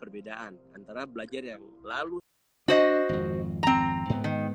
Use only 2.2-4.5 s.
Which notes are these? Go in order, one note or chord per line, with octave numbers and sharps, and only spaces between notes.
D4 F#4 C5 D#5
G#1 F2
C4 A#5
G#2 B3
D#3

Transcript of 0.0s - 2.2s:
perbedaan antara belajar yang lalu